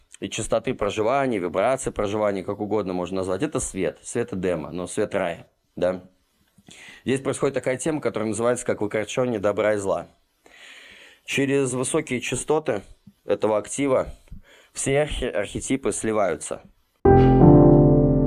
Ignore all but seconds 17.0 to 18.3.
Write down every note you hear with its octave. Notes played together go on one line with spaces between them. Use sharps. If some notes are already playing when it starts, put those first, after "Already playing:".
F1 G4
F2 D3